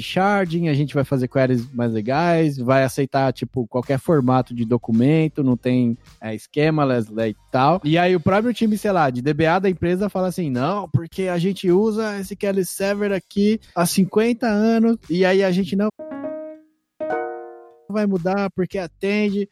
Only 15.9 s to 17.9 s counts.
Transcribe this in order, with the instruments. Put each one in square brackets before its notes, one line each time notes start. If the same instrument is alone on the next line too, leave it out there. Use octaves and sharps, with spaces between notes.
[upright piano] D#4
C#4
D#4
D#4
[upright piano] F4 [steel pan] A#4 D#5 F#5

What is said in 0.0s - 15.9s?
sharding, a gente vai fazer queries mais legais, vai aceitar, tipo, qualquer formato de documento, não tem é, esquema e tal. E aí o próprio time, sei lá, de DBA da empresa fala assim, não, porque a gente usa esse Kelly Server aqui há 50 anos e aí a gente não